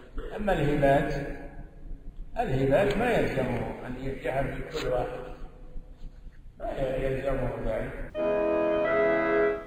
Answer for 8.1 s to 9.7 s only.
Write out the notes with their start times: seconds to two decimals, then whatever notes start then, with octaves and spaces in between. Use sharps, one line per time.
8.15 E2 C#3 E3 G#3 D#5
8.85 E2 C#3 E3 G#3 E5